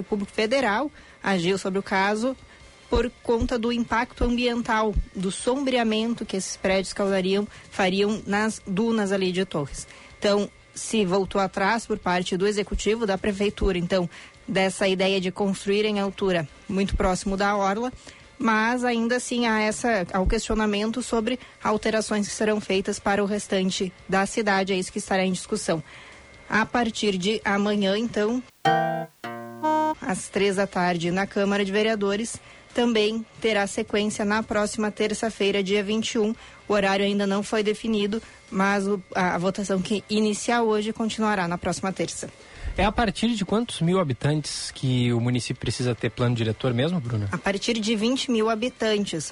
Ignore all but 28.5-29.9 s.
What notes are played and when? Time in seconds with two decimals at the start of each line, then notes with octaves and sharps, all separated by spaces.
28.65 E3 A#3 G5
29.24 A#2
29.63 D#4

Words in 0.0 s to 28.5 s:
Público Federal agiu sobre o caso por conta do impacto ambiental, do sombreamento que esses prédios causariam, fariam nas dunas ali de Torres. Então, se voltou atrás por parte do executivo, da prefeitura, então, dessa ideia de construir em altura muito próximo da orla, mas ainda assim há essa há o questionamento sobre alterações que serão feitas para o restante da cidade, é isso que estará em discussão. A partir de amanhã, então,